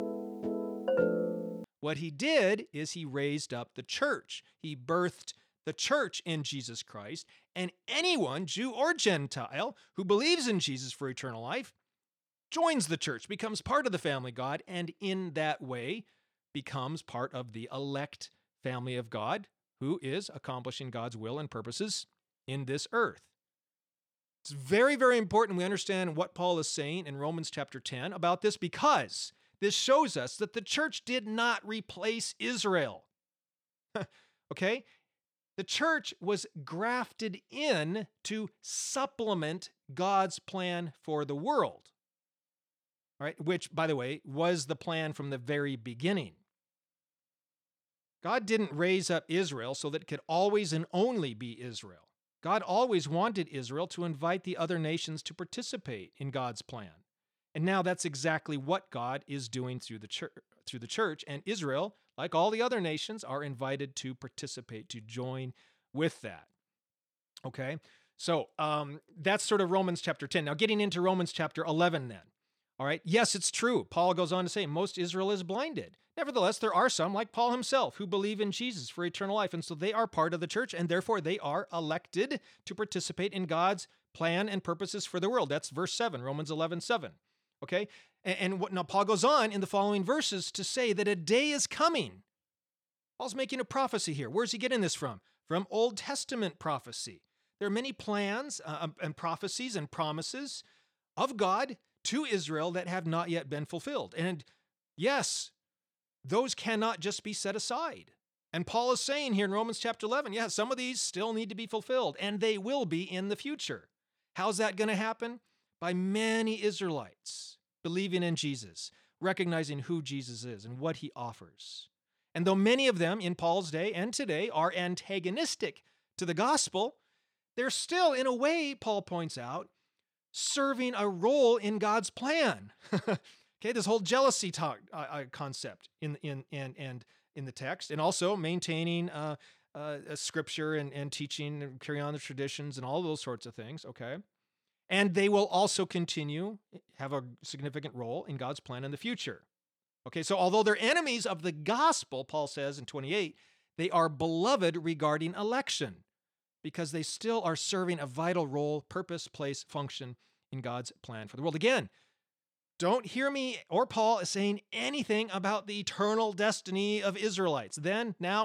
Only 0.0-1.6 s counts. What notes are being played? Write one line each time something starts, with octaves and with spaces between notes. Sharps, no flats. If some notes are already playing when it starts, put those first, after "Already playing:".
Already playing: G#3 B3 E4 A4
G#3 B3 E4 A4
C5
F3 A3 D4 A4 B4